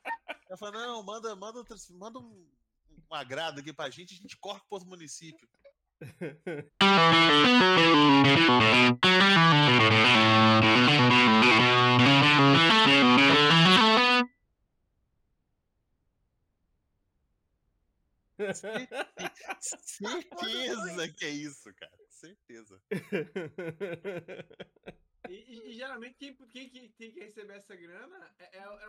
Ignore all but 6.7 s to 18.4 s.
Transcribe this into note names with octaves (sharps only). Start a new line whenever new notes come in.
G3
E3
E3
D3
B3
F#3
E3
D3
C#3
C#3
E3
B2
A2
B2
F#3
G3
E3
D3
B2
A2
A2
B2
A2
A2
B2
D3
B2
B2
A2
B2
A2
B2
B2
C#3
D3
C#3
E3
A3
C#3
B2
C#3
E3
D3
E3
F#3
B3
A3
B3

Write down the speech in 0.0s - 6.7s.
Eu falo, não, manda, manda, manda um, um agrado aqui pra gente, a gente corre pro outro município.